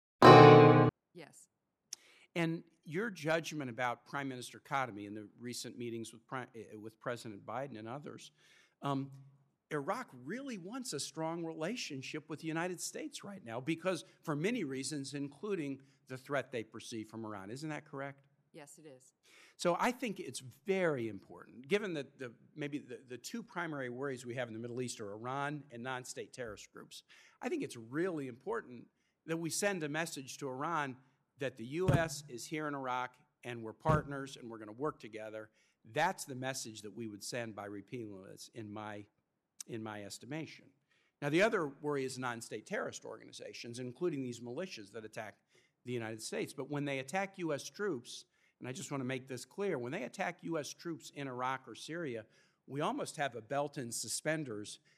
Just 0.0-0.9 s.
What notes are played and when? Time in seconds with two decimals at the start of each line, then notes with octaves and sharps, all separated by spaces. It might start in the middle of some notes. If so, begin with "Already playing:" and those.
0.22 B2 D3 D#3 G#3 C4 F#4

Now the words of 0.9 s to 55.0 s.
Yes. And your judgment about Prime Minister Kadhimi in the recent meetings with, eh, with President Biden and others, um, Iraq really wants a strong relationship with the United States right now because, for many reasons, including the threat they perceive from Iran. Isn't that correct? Yes, it is. So I think it's very important, given that the, maybe the, the two primary worries we have in the Middle East are Iran and non state terrorist groups. I think it's really important that we send a message to Iran that the U.S. is here in Iraq and we're partners and we're going to work together. That's the message that we would send by repealing this, in my, in my estimation. Now, the other worry is non state terrorist organizations, including these militias that attack the United States. But when they attack U.S. troops, and I just want to make this clear when they attack U.S. troops in Iraq or Syria, we almost have a belt and suspenders